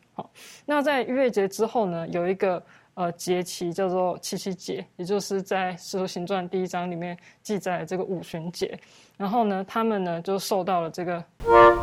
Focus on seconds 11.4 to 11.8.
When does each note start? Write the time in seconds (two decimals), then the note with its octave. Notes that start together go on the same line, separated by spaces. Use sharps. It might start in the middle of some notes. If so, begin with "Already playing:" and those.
11.46 A#4
11.50 F4
11.53 D5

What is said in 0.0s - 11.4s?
好，那在逾越节之后呢，有一个。呃，节期叫做七七节，也就是在《使徒行传》第一章里面记载这个五旬节。然后呢，他们呢就受到了这个，